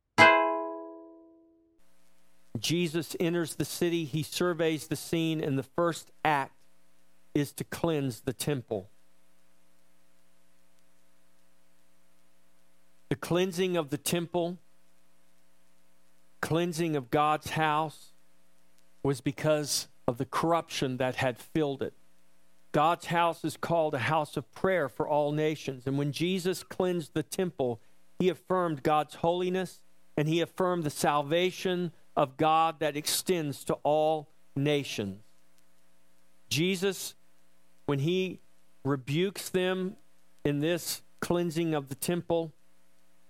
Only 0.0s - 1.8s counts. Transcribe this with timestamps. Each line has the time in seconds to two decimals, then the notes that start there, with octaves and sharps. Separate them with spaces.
0.18 E4 G#4 B4 C5